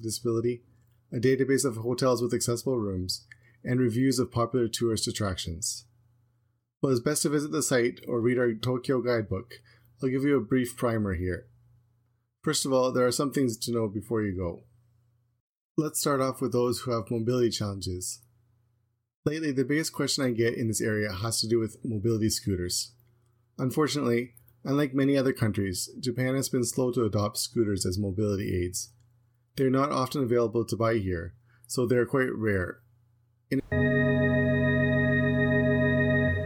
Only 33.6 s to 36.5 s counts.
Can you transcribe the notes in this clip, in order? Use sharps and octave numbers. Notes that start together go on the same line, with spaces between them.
F#2 C#3 B3 G#4 D#5 A#6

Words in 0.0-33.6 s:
a disability, a database of hotels with accessible rooms, and reviews of popular tourist attractions. Well, it's best to visit the site or read our Tokyo guidebook, I'll give you a brief primer here. First of all, there are some things to know before you go. Let's start off with those who have mobility challenges. Lately, the biggest question I get in this area has to do with mobility scooters. Unfortunately, unlike many other countries, Japan has been slow to adopt scooters as mobility aids. They are not often available to buy here, so they are quite rare, in